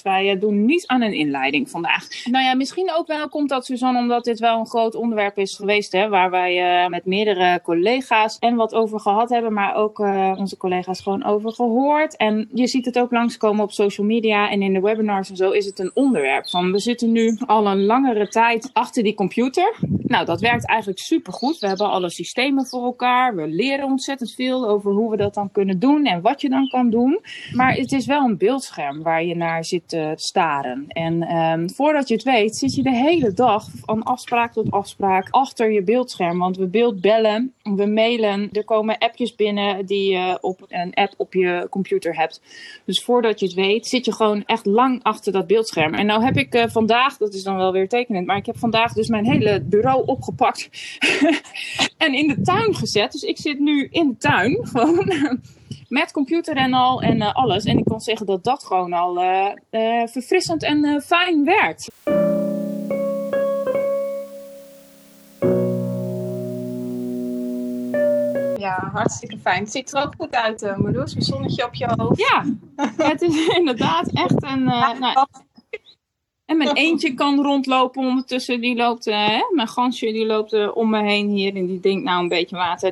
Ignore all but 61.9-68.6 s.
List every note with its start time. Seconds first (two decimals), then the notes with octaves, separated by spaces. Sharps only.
62.07 F3 G#3 C#4 E4 D5
62.91 C#5
63.33 C#5
63.67 C5
63.75 C#5
65.42 B2 F#3 B3 C#5
67.94 D5
68.35 C#5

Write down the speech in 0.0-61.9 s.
Wij uh, doen niet aan een inleiding vandaag. Nou ja, misschien ook wel komt dat, Suzanne, omdat dit wel een groot onderwerp is geweest. Hè, waar wij met meerdere collega's en wat over gehad hebben. Maar ook onze collega's gewoon over gehoord. En je ziet het ook langskomen op social media en in de webinars en zo is het een onderwerp. Van we zitten nu al een langere tijd achter die computer. Nou, dat werkt eigenlijk supergoed. We hebben alle systemen voor elkaar. We leren ontzettend veel over hoe we dat dan kunnen doen en wat je dan kan doen. Maar het is wel een beeldscherm waar je naar zit te staren. En um, voordat je het weet, zit je de hele dag van afspraak tot afspraak achter je beeldscherm. Want we beeldbellen, we mailen, er komen appjes binnen die je op een app op je computer hebt. Dus voordat je het weet, zit je gewoon echt lang achter dat beeldscherm. En nou heb ik uh, vandaag, dat is dan wel weer tekenend, maar ik heb vandaag dus mijn hele bureau opgepakt en in de tuin gezet. Dus ik zit nu in de tuin, gewoon met computer en al en uh, alles. En ik kan zeggen dat dat gewoon al uh, uh, verfrissend en fijn werkt.